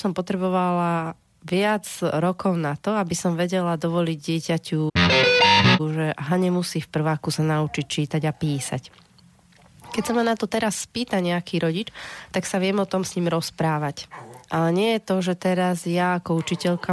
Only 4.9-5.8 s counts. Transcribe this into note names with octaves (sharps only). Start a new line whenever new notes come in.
F2
G4 C5
B4
G2 A#5
B2 F#3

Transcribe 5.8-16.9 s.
že aha, nemusí v prváku sa naučiť čítať a písať. Keď sa ma na to teraz spýta nejaký rodič, tak sa viem o tom s ním rozprávať. Ale nie je to, že teraz ja ako učiteľka